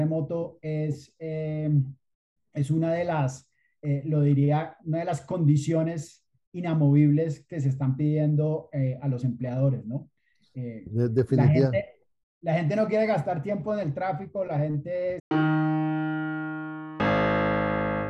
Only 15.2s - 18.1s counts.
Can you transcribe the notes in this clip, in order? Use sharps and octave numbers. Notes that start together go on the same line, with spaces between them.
D#3
G#1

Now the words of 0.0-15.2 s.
remoto es, em, es una de las, lo diría, una de las condiciones inamovibles que se están pidiendo a los empleadores, ¿no? Eh, definitivamente. La gente, no quiere gastar tiempo en el tráfico, la gente